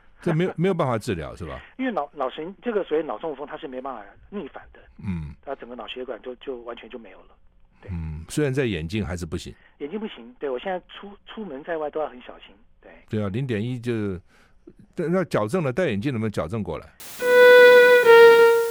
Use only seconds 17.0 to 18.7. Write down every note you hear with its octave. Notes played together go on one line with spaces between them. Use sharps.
B4
A#4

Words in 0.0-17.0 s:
这没有 没有办法治疗是吧？因为脑脑神这个所谓脑中风，它是没办法逆反的。嗯，它整个脑血管就就完全就没有了。对，嗯，虽然在眼镜还是不行，眼睛不行。对，我现在出出门在外都要很小心。对，对啊，零点一就那矫正了，戴眼镜能不能矫正过来？